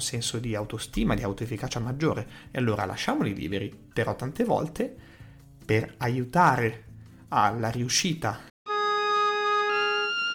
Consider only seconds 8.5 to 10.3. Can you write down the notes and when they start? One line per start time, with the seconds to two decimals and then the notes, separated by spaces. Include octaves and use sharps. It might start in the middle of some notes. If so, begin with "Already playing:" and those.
8.70 G#4 D#6
9.73 F6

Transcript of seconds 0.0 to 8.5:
senso di autostima, di autoefficacia maggiore. E allora lasciamoli liberi, però tante volte per aiutare alla riuscita